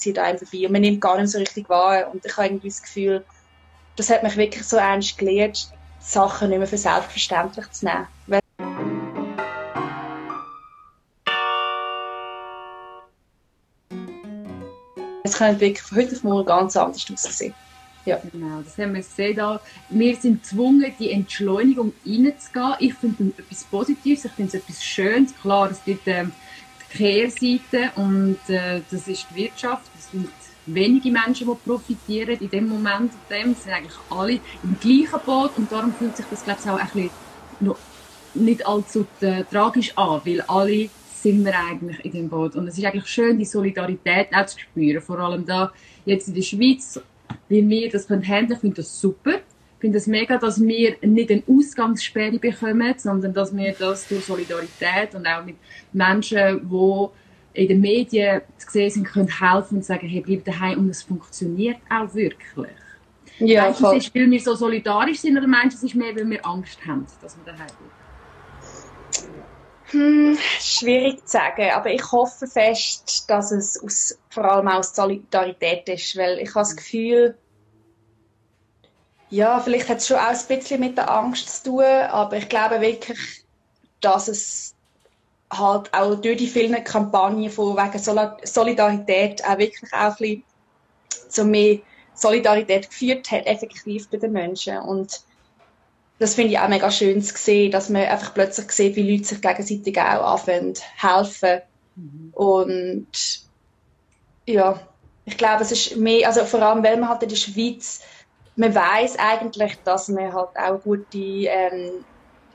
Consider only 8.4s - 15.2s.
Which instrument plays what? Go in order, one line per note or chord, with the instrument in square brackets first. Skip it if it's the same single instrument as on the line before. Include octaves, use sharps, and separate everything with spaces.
[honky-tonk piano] F#3 C#4 B5
C3 D#3 E3 G3 G#3
F#3 G#3 D4
F#1 G4 D#5 A5 F6 B6
D#2 C#3 F#4 G5 C6 C#6
D6 D#6
[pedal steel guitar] F#4 A#4 D5
[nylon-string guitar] F#3 A#3
F4
G#3
F#2 B2
B4
F#4 D5 G#5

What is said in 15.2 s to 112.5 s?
es können wirklich von heute auf morgen ganz anders aussehen. Ja. Genau, das haben wir gesehen. Da. Wir sind gezwungen, die Entschleunigung reinzugehen. Ich finde es etwas Positives, ich finde es etwas Schönes. Klar, es gibt ähm, die Kehrseite und äh, das ist die Wirtschaft. Es sind wenige Menschen, die profitieren in dem Moment. Dem. Es sind eigentlich alle im gleichen Boot und darum fühlt sich das, glaube ich, auch ein bisschen noch nicht allzu äh, tragisch an, weil alle sind wir eigentlich in dem Boot. Und es ist eigentlich schön, die Solidarität auch zu spüren. Vor allem da jetzt in der Schweiz, wie wir das können handeln, finde das super. Ich finde es das mega, dass wir nicht eine Ausgangssperre bekommen, sondern dass wir das durch Solidarität und auch mit Menschen, die in den Medien zu sehen sind, können helfen und sagen, hey, bleib daheim und es funktioniert auch wirklich. Ja, meinst du, es ist, weil wir so solidarisch sind oder meinst du, es ist mehr, weil wir Angst haben, dass wir daheim bleiben? Hm, schwierig zu sagen, aber ich hoffe fest, dass es aus, vor allem aus Solidarität ist, weil ich habe das Gefühl, ja, vielleicht hat es schon auch ein bisschen mit der Angst zu tun, aber ich glaube wirklich, dass es halt auch durch die vielen Kampagnen von wegen Solidarität auch wirklich auch ein bisschen zu mehr Solidarität geführt hat, effektiv bei den Menschen. Und das finde ich auch mega schön zu sehen, dass man einfach plötzlich sieht, wie Leute sich gegenseitig auch anfangen helfen. Mhm. Und ja, ich glaube, es ist mehr, also vor allem, weil man halt in der Schweiz, man weiß eigentlich, dass man halt auch gute ähm,